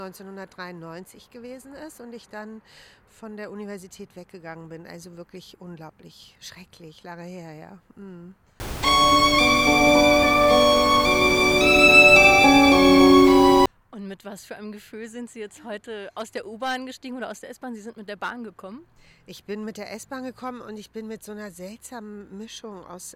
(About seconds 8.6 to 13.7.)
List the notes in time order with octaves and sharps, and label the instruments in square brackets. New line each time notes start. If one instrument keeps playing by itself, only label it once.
[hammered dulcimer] D3 [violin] C#6
[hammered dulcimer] D3
[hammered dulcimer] B3 [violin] D6
[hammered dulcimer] D3
B4
D5
[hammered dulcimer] B3 [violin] C#6
[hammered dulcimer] D5
[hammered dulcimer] F#3 [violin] D6
[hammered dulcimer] D3
[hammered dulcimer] D3 [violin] E6
[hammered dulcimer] D3
[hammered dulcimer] G4 [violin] D6
[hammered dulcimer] C#4
[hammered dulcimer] F#3 [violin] C#6
[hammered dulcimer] F#3
[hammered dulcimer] G4 [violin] B5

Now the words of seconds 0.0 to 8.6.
1993 gewesen ist und ich dann von der Universität weggegangen bin. Also wirklich unglaublich schrecklich, lange her, ja. Mhm.